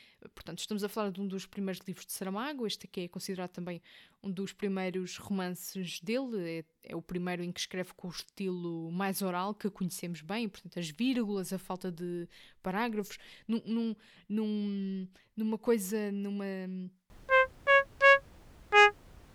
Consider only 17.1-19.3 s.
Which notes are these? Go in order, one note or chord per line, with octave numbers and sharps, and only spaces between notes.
C5
C#5
C#5
G#4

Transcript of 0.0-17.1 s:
Portanto, estamos a falar de um dos primeiros livros de Saramago, este aqui é considerado também um dos primeiros romances dele, é, é, o primeiro em que escreve com o estilo mais oral, que conhecemos bem, portanto, as vírgulas, a falta de parágrafos, num, num, num numa coisa, numa